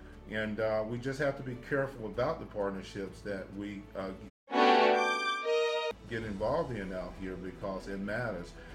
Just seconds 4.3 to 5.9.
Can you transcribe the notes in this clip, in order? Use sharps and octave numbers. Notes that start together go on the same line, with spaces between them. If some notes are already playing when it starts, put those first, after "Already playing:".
A3 B3 C#4 D4 F#4 G4
D6 G6
A#4 D#5